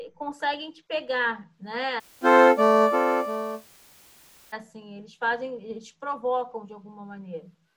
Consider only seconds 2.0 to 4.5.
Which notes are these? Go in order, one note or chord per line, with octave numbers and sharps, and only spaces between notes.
C4 F4 A4 C5
A3 D5
C4 F4 A4
A3